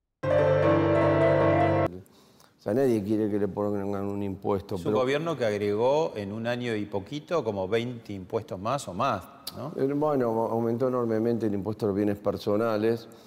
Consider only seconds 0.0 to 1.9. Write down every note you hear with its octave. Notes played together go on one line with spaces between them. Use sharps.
G1 C5
D5
A4 C5
G2 E3 A#4 D5
E5
G1 A#4 D5
C5 E5
G2 E3 A#4 D5
F5
C5 E5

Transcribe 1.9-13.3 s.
O sea, nadie quiere que le pongan un impuesto. Es un gobierno que agregó en un año y poquito como 20 impuestos más o más, ¿no? Eh, bueno, aumentó enormemente el impuesto a los bienes personales